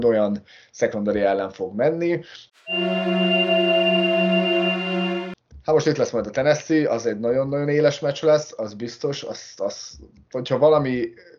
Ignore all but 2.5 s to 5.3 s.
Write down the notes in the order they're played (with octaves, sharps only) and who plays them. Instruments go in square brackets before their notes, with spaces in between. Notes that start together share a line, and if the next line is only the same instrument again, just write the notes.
[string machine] F#3 F4 [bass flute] E5 [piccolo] F7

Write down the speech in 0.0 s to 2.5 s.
olyan secondary ellen fog menni.